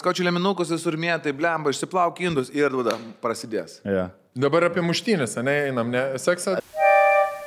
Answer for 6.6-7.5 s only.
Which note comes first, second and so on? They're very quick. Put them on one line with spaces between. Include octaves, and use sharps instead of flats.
D#5 G5 D5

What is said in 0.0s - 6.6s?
ko čia leminukus surmėtai, blemba, išsiplauk indus ir tada prasidės. Ja. Dabar apie muštynės, ne, einam, ne, seksą.